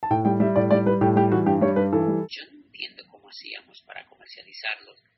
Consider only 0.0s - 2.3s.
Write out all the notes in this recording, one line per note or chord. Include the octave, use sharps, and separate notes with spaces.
A5
A2 G5
G3 G5
G3 E5
A2 D5
G3 D5
G3 B4
A2 G4
G3 G4
E3 F#4
G2 G4
G3 C#5
G2 B4
E3 A4
G3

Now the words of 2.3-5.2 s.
yo no entiendo cómo hacíamos para comercializarlos,